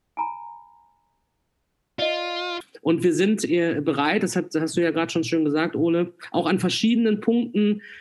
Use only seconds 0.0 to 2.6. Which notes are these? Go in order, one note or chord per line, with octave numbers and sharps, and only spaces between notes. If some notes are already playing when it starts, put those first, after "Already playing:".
G#5 A#5 B5
F4 D5 D#5